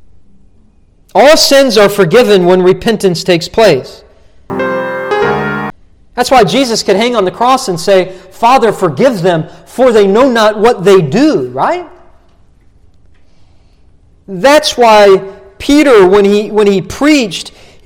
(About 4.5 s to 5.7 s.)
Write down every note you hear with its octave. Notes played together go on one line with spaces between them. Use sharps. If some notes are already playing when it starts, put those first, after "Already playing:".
Already playing: F2 C3 G3
C5
G#4
D2 D3 G#3 A#4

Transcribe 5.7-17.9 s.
That's why Jesus could hang on the cross and say, Father, forgive them, for they know not what they do, right? That's why Peter, when he, when he preached,